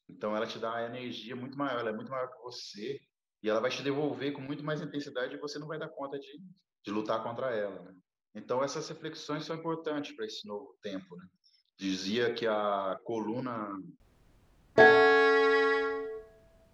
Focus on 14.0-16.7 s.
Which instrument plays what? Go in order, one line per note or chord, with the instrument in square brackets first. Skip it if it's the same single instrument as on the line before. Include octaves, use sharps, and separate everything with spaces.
[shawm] C#4 [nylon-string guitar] A4 F#5 [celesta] E5 G#6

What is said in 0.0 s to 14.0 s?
Então ela te dá energia muito maior, ela é muito maior que você e ela vai te devolver com muito mais intensidade e você não vai dar conta de, de lutar contra ela. Né? Então, essas reflexões são importantes para esse novo tempo. Né? Dizia que a coluna.